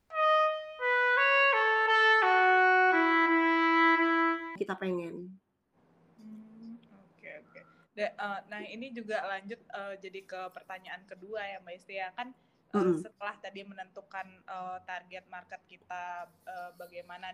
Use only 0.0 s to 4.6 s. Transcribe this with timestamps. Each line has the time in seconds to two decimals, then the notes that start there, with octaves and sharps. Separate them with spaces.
0.13 D#5
0.82 B4
1.17 C#5
1.53 A4
1.87 A4
2.22 F#4
2.93 E4
3.27 E4
3.97 E4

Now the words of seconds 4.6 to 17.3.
kita pengen. Hmm, oke. Uh, nah ini juga lanjut uh, jadi ke pertanyaan kedua ya Mbak Istia kan mm-hmm. setelah tadi menentukan uh, target market kita uh, bagaimana